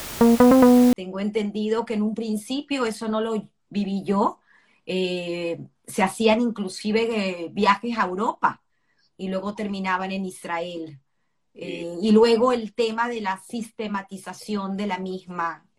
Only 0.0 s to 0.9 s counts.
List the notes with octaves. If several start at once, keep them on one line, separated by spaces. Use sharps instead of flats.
A#3
B3
C4
B3